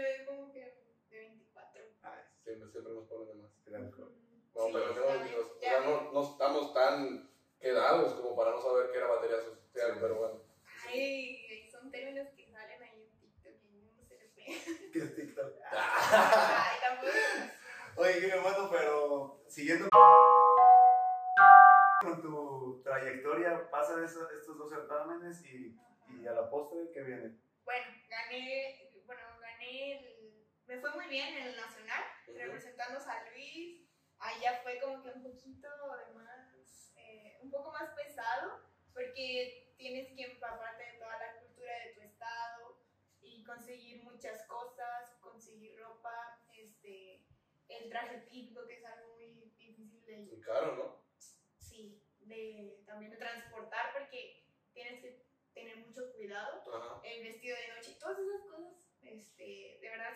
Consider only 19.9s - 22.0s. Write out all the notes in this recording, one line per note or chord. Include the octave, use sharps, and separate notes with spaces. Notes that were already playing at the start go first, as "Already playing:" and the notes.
B4 D#5 G#5 C6 C#6 D#6
F#5
F#5 G5 D6 F6 G6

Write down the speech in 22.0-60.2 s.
con tu trayectoria, pasan eso- estos dos certámenes y, y a la postre, ¿qué viene? Bueno, gané, bueno, gané el, me fue muy bien en el nacional, Ujú. representando a San Luis. Allá fue como que un poquito de más, eh, un poco más pesado, porque tienes que empaparte de toda la cultura de tu estado y conseguir muchas cosas, conseguir ropa, este, el traje típico que es algo muy difícil de Muy caro, ¿no? sí, de también de transportar porque tienes que tener mucho cuidado Ajá. el vestido de noche, todas esas cosas, este, de verdad